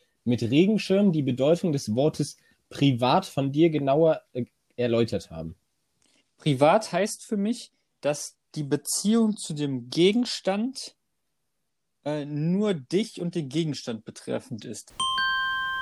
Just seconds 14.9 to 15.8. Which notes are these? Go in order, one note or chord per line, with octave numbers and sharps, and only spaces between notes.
C6 G7
G6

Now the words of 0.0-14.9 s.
mit Regenschirm die Bedeutung des Wortes privat von dir genauer äh, erläutert haben. Privat heißt für mich, dass die Beziehung zu dem Gegenstand äh, nur dich und den Gegenstand betreffend ist.